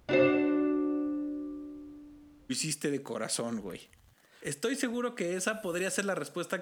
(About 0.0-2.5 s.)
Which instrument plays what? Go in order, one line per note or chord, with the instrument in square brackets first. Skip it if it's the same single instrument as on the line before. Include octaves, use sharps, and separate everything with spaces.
[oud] D4 F#4 C5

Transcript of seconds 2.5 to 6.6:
hiciste de corazón, güey. Estoy seguro que esa podría ser la respuesta